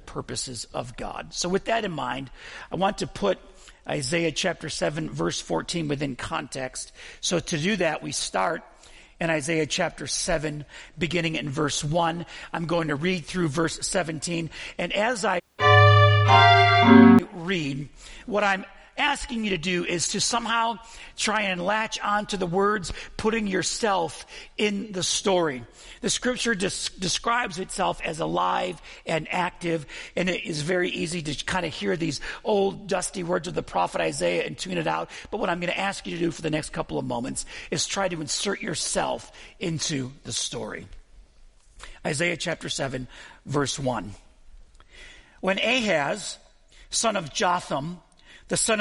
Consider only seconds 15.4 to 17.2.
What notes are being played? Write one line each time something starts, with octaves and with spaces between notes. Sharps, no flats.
G#2 D5 F#5
G4 F5 G5 A#5 C6
F#3 A#3 C4 G4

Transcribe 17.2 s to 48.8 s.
read, what I'm asking you to do is to somehow try and latch on to the words, putting yourself in the story. The scripture des- describes itself as alive and active, and it is very easy to kind of hear these old dusty words of the prophet Isaiah and tune it out. But what I'm going to ask you to do for the next couple of moments is try to insert yourself into the story. Isaiah chapter 7, verse 1. When Ahaz, son of Jotham, the son